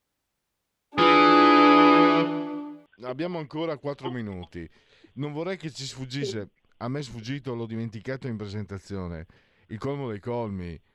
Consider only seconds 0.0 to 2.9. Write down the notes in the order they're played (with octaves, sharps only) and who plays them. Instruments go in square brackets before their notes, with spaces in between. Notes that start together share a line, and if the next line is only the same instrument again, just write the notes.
[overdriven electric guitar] E3 [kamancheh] D4 [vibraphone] F4 [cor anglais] G#4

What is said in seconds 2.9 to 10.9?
abbiamo ancora quattro minuti. Non vorrei che ci sfuggisse, sì. A me è sfuggito, l'ho dimenticato in presentazione, il colmo dei colmi.